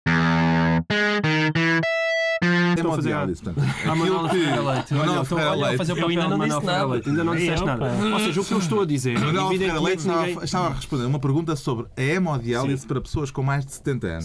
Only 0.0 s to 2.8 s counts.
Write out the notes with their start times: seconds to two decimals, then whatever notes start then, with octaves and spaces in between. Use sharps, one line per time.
0.07 E2
0.90 G#3
1.24 D#3
1.56 E3
1.83 E5
2.43 F3